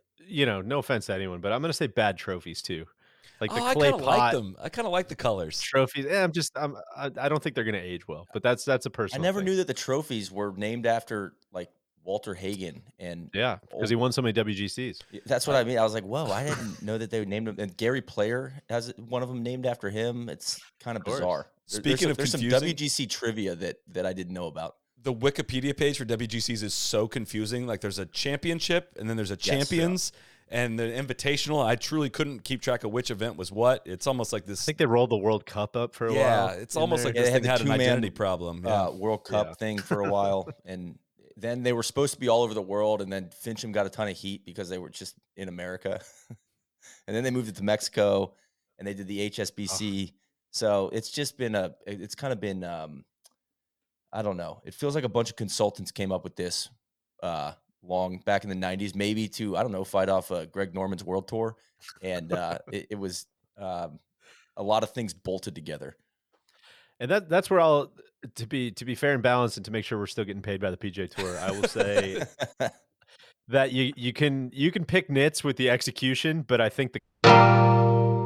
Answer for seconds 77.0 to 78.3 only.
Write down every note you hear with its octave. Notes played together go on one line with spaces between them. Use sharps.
A#2 G3 A#3